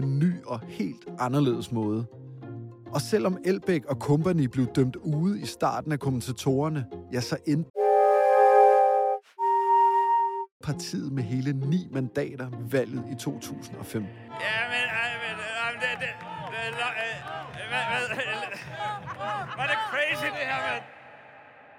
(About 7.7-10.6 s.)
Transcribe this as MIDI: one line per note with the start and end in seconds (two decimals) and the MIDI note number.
7.76 9.12 68
7.76 9.12 72
7.76 9.12 74
7.76 9.12 79
9.38 10.41 67
9.38 10.41 82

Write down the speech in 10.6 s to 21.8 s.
partiet med hele ni mandater valget i 2005. Ja, men, men, det, det, det, var det crazy, det her, mand?